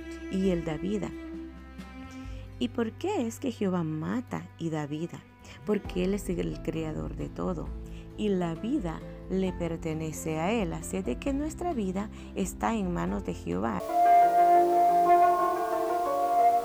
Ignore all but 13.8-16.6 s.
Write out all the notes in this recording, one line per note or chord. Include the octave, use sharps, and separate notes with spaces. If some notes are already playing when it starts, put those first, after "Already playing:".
Already playing: A3 D4 D5
E4 F5
A#3 G4
F3 A#4
F3 G4
D4 A4
A#3 A4
F3 G4
F3 F4
A3 F4
E4 F4
A3 G4
E4 A4
F4 A#4
D4 C#5
A#3
F5
A#3 E5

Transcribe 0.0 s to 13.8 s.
y él da vida. ¿Y por qué es que Jehová mata y da vida? Porque Él es el creador de todo y la vida le pertenece a Él. Así de que nuestra vida está en manos de Jehová.